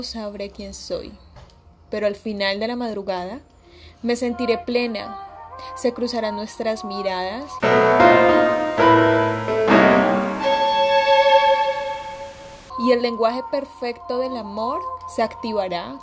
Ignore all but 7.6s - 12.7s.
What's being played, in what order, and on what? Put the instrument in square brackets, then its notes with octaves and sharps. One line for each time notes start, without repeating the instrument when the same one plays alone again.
[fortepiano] B2 F#3 A3 B3
A#3 D#4 F4 C5 F5
D#4
A2 E4 A#4 B4 B5
A3
C2 C3 G3 A#3 D#4 C#5
[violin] C#5 A5